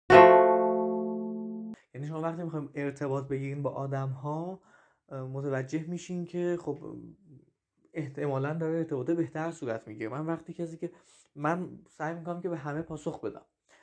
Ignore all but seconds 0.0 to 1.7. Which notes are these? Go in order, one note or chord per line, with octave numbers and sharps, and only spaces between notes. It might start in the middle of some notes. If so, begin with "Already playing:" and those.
F3 A3 F#4